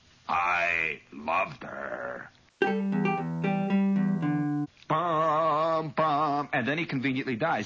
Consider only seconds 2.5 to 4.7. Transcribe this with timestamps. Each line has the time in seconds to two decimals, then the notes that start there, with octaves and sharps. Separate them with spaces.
2.62 G4
2.66 G3 A4
2.92 E2
3.05 G4
3.18 E2
3.44 G3 G4
3.70 G3
3.96 E2
4.22 D3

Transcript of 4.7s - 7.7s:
Bum, bum. And then he conveniently dies.